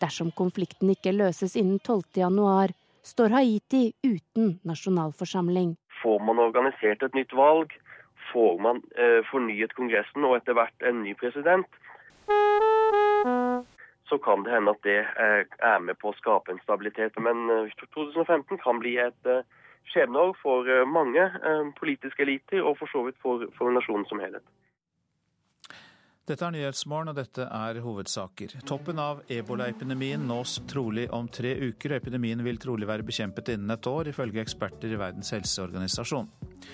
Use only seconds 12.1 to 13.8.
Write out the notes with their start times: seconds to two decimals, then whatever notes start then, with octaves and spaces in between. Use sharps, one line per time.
12.29 G#4
12.60 A4
12.92 G#4
13.24 B3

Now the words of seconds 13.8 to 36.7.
så kan det hende at det eh, er med på å skape en stabilitet. Men eh, 2015 kan bli et eh, skjebneår for eh, mange eh, politiske eliter, og for så vidt for, for nasjonen som helhet. Dette er Nyhetsmorgen, og dette er hovedsaker. Toppen av ebolaepidemien nås trolig om tre uker. og Epidemien vil trolig være bekjempet innen et år, ifølge eksperter i Verdens helseorganisasjon.